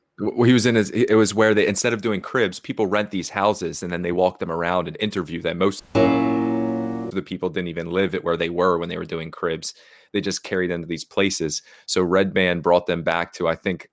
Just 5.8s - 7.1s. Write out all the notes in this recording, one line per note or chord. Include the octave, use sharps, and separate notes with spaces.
A#2 F#3 A#3 C#4 E4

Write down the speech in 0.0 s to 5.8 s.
he was in his it was where they instead of doing cribs people rent these houses and then they walk them around and interview them. Most